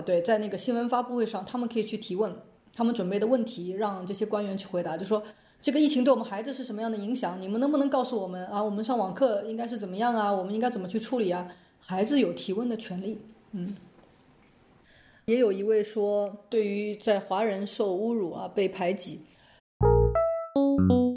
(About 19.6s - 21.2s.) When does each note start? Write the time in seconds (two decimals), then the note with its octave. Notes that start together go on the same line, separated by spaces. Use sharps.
19.81 A#1 G#4 A#4
20.15 E5
20.56 C#4
20.78 F#2
20.90 B3